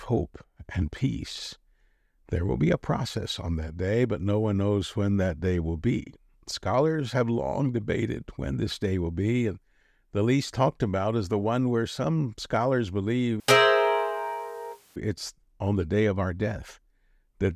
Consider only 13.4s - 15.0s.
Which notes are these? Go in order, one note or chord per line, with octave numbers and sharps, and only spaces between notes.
G#4 A#4 C5 E5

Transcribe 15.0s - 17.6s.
it's on the day of our death that